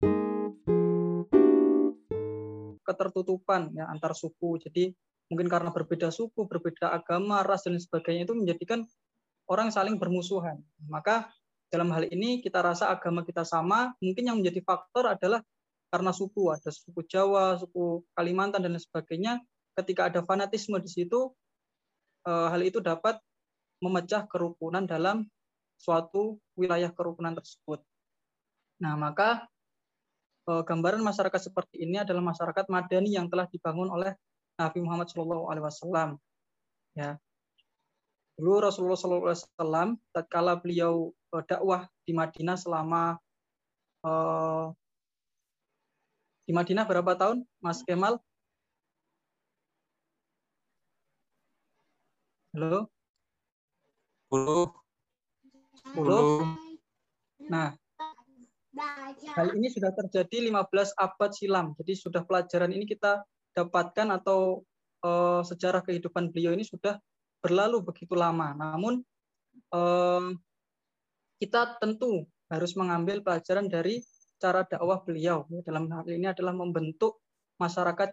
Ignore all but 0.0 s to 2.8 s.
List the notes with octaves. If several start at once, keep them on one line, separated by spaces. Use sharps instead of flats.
G#3 A#3 D#4 G#4
F3 G#4
A#3 B3 D4 E4 F#4 G4
G#2 A4